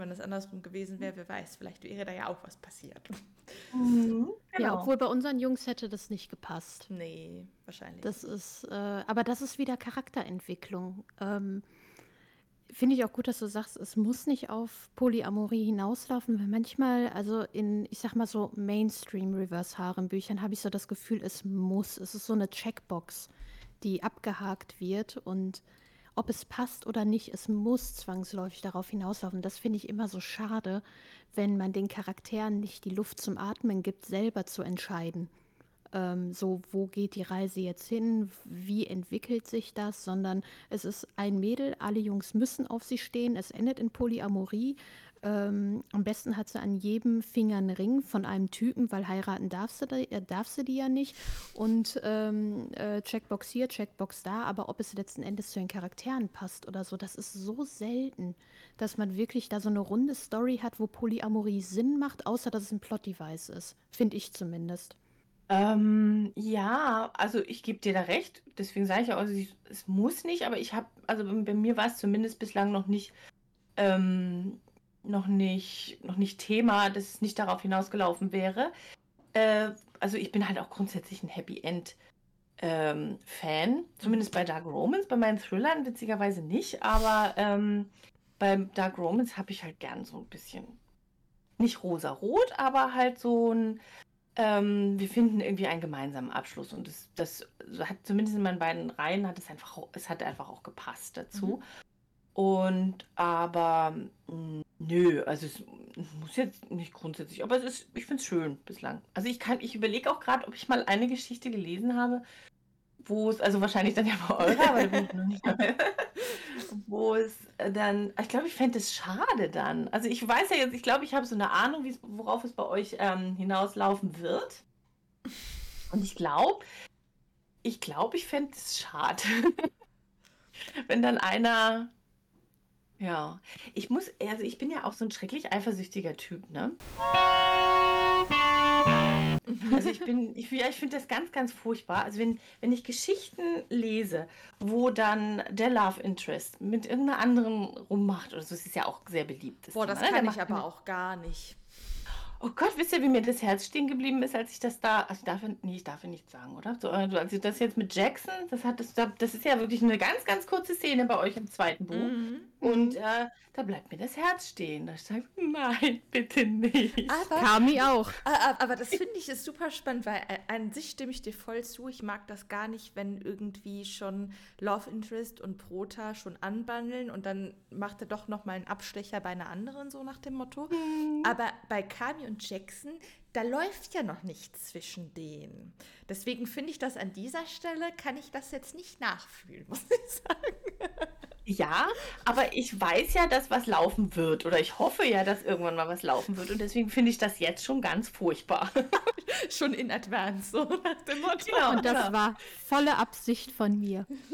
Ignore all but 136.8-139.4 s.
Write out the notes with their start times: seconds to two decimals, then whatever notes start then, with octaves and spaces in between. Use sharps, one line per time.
136.99 C#5 F5 A#5
137.14 F#4
138.31 D4 D5 C#6
138.86 D#2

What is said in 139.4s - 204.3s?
Mhm. Also ich bin, ich, ja, ich finde das ganz, ganz furchtbar. Also wenn, wenn ich Geschichten lese, wo dann der Love Interest mit irgendeiner anderen rummacht oder so, das ist ja auch sehr beliebt. Boah, das Thema, ne? kann ich aber auch gar nicht. Oh Gott, wisst ihr, wie mir das Herz stehen geblieben ist, als ich das da. Also ich darf, nee, ich darf ja nicht sagen, oder? So, also als ich das jetzt mit Jackson, das hat das, das ist ja wirklich eine ganz, ganz kurze Szene bei euch im zweiten Buch. Mhm. Und äh, da bleibt mir das Herz stehen. Da ich sage, nein, bitte nicht. Aber, Kami auch. Aber das finde ich ist super spannend, weil äh, an sich stimme ich dir voll zu. Ich mag das gar nicht, wenn irgendwie schon Love Interest und Prota schon anbandeln und dann macht er doch noch mal einen Abstecher bei einer anderen, so nach dem Motto. Mhm. Aber bei Kami und Jackson, da läuft ja noch nichts zwischen denen. Deswegen finde ich das an dieser Stelle, kann ich das jetzt nicht nachfühlen, muss ich sagen. Ja, aber ich weiß ja, dass was laufen wird oder ich hoffe ja, dass irgendwann mal was laufen wird und deswegen finde ich das jetzt schon ganz furchtbar. schon in advance, so nach dem Motto. Genau, und das war volle Absicht von mir.